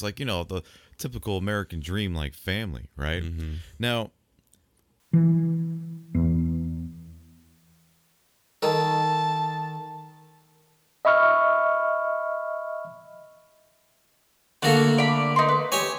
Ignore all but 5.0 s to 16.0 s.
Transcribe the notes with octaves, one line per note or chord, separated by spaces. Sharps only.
E3
E2
D#3 A4 A5
D#5 E5 B5 C#6 F6 C#7
D3 A3 A#3 D4 F#4 A4
D5 B5
D#4 B4 C6
B4
G4 C#5 G#5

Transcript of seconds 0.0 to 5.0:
like you know the typical American dream like family, right? Now,